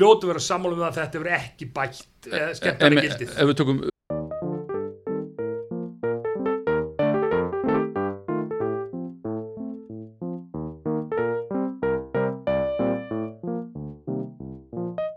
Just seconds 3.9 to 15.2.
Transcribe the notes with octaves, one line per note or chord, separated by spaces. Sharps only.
D#2 D5
D#5
D3 F3
A4
G4
G2 A4
D#3 G3 C4 A4
A2 A#4
F3 A#3
A#2 A#4
A4
G3 C4
A4
D#2 A#4
D3 A3 D5
G4
A4
F2 A#4
G4
D#3 A3 C4 A4
G4
G2 G4
D#3 A3 F4
A4
A2 G4
F3 C4
A2 A4
A3 C4
A2
F3 C4
D#2
D#3 A#3
A4
A#2 A#4
G3 C4
C2 A#4
C3 G3 C4 A#4
C2 D5
A#2 G3 C4
A2
F3 A#3
D2
C3 D#3 G3 A#3
C2
A#2 F3
D#5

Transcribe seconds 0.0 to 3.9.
hljótum vera sammála um það að þetta verið ekki bætt eh, en skemmtari gildið ef við tökum